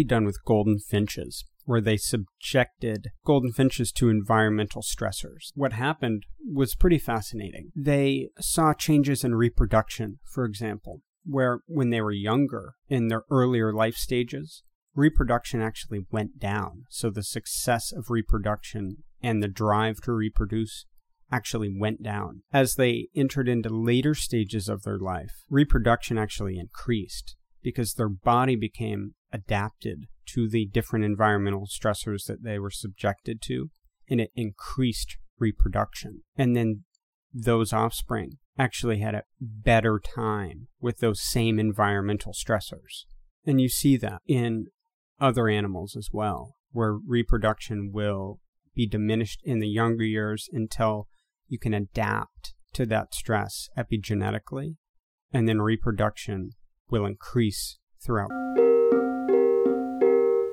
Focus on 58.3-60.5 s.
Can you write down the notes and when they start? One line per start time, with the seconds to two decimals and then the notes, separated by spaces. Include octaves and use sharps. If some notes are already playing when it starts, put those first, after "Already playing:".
Already playing: C4
58.56 G4 A#4
58.92 C4
59.29 G4 A#4
59.66 C4
60.01 G4 A#4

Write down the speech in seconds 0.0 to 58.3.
done with golden finches where they subjected golden finches to environmental stressors. What happened was pretty fascinating. They saw changes in reproduction, for example where when they were younger in their earlier life stages, reproduction actually went down. So the success of reproduction and the drive to reproduce actually went down. As they entered into later stages of their life, reproduction actually increased because their body became adapted to the different environmental stressors that they were subjected to, and it increased reproduction. And then those offspring actually had a better time with those same environmental stressors. And you see that in other animals as well, where reproduction will be diminished in the younger years until you can adapt to that stress epigenetically, and then reproduction will increase throughout